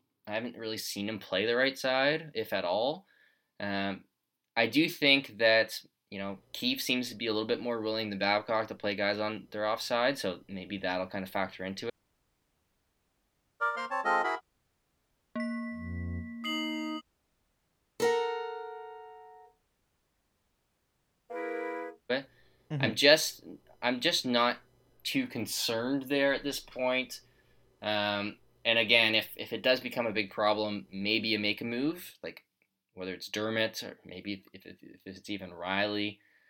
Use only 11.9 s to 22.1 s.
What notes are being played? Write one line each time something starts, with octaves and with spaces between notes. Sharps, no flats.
A#4 D5
A#3 A#4 C5 F5 C6 F6
C4 C#5 A5
G#3 C4 F4 A4 D#5
E4 F#4 G#4 A#4 B5
A#3 B6
F2
D#4 D#6 C7 F#7
A4 A#4 F#5
A#3 E4 G#4 A#4 B4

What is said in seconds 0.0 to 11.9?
I haven't really seen him play the right side, if at all. Um, I do think that you know Keefe seems to be a little bit more willing than Babcock to play guys on their offside, so maybe that'll kind of factor into